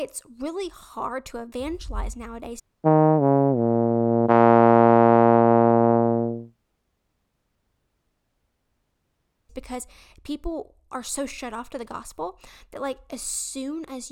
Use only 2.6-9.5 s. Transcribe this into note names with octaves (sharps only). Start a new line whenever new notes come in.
D#3
C#3
A#2
A#2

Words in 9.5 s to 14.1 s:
because people are so shut off to the gospel that like as soon as